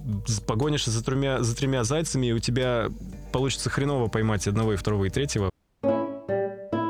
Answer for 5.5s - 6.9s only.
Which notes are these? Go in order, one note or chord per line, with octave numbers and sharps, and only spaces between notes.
C#4 E4
G3
E4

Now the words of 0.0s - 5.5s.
погонишься за тремя, за тремя зайцами, и у тебя получится хреново поймать одного и второго и третьего.